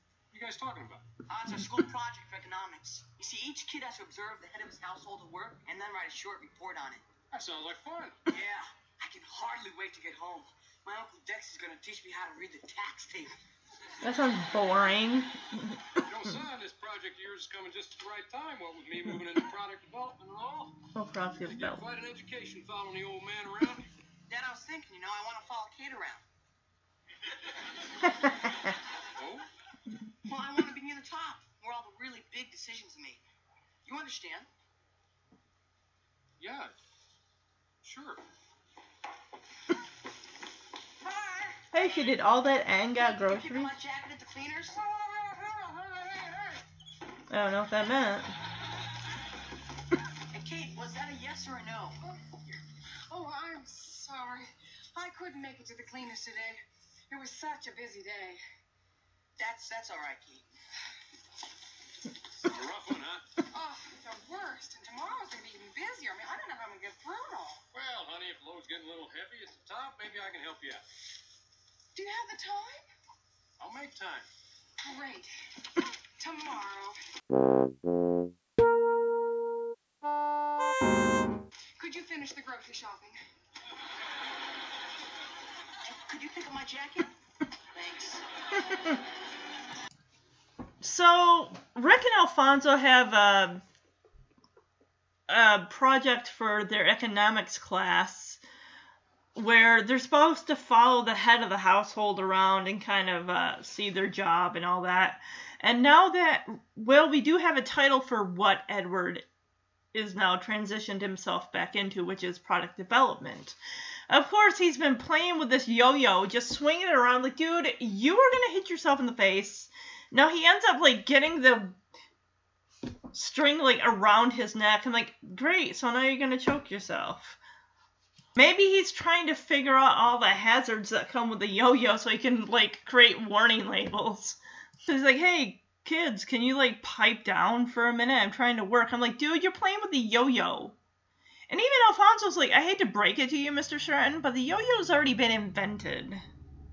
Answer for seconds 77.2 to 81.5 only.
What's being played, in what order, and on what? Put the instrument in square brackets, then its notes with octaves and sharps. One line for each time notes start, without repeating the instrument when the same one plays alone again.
[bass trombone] C2
F2
[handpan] A#4
[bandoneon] D4
[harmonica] C5
[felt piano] D#2 G#2 B2 [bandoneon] D#4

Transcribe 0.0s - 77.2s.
What are you guys talking about? Uh, it's a school project for economics. You see, each kid has to observe the head of his household at work and then write a short report on it. That sounds like fun. Yeah, I can hardly wait to get home. My Uncle Dex is gonna teach me how to read the tax table. That sounds boring. You know, son, this project of yours is coming just at the right time. What with me moving into product development and all. Oh, profit You get quite an education following the old man around. Then I was thinking, you know, I want to follow Kate around. Oh? Well, I want to be near the top, where all the really big decisions are made. You understand? Yeah. Sure. Hey, she did all that and got Did you pick up groceries. my jacket at the cleaners? I don't know what that meant. And Kate, was that a yes or a no? Oh, I'm sorry. I couldn't make it to the cleaners today. It was such a busy day. That's that's all right, Kate. A rough one, huh? Oh, the worst. And tomorrow's gonna be even busier. I mean, I don't know how I'm gonna get through it all. Well, honey, if the load's getting a little heavy at the top, maybe I can help you out. Do you have the time? I'll make time. Great. Tomorrow.